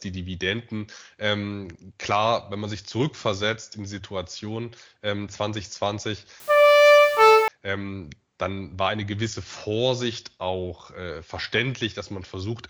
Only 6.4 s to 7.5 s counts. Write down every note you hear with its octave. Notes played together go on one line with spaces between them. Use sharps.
D5
A4